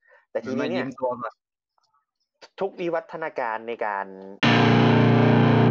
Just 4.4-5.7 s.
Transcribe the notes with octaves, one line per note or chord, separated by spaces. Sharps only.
A#2 D3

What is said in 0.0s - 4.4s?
แต่ทีมานี้เนี่ยิ้ยมตัวก่อนทุกวิวัฒนาการในการ